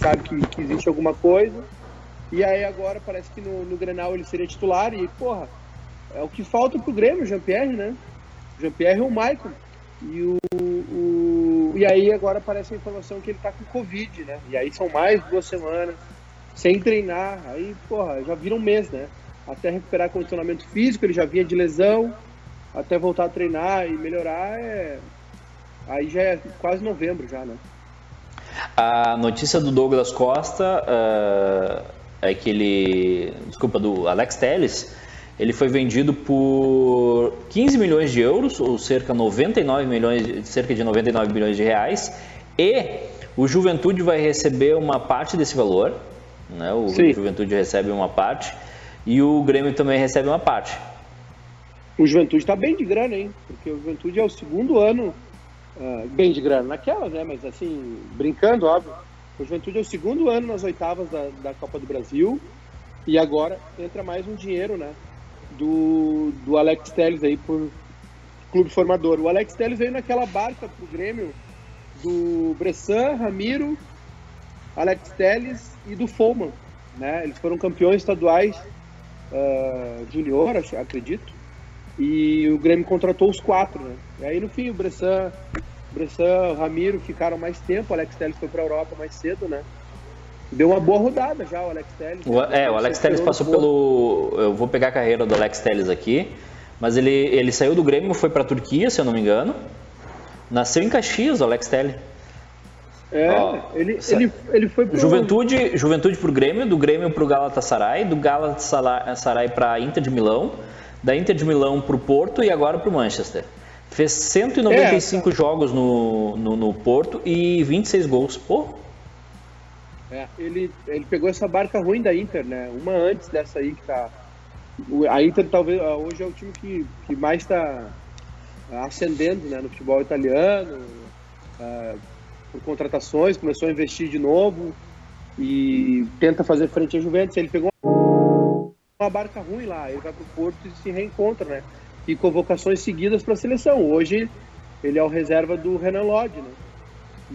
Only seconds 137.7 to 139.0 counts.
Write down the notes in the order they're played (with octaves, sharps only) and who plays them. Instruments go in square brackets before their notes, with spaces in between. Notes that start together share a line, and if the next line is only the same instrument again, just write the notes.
[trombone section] D3 F3 A#3 D#4 G#4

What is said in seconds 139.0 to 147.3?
uma barca ruim lá, ele vai para o Porto e se reencontra, né? E convocações seguidas para a seleção. Hoje ele é o reserva do Renan Lodge, né? E,